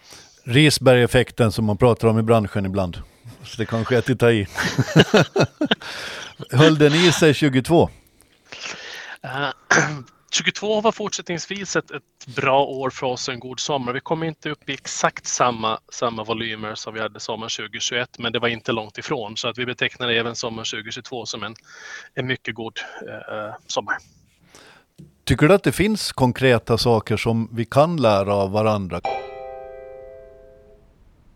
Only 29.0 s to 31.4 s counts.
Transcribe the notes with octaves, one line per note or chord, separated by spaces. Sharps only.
G4 G#4 B4 C5 E5 G5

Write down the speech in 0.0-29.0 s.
Risberg-effekten som man pratar om i branschen ibland. Så det kanske är att ta i. Höll den i sig 22? Uh, 22 var fortsättningsvis ett, ett bra år för oss och en god sommar. Vi kom inte upp i exakt samma, samma volymer som vi hade sommaren 2021, men det var inte långt ifrån. Så att vi betecknar även sommaren 2022 som en, en mycket god uh, sommar. Tycker du att det finns konkreta saker som vi kan lära av varandra?